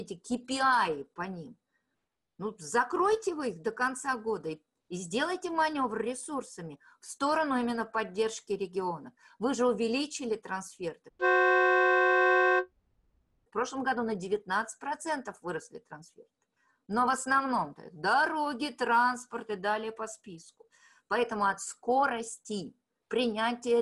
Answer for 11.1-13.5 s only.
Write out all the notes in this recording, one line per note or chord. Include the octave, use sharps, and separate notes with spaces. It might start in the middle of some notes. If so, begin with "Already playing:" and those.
F#4 C5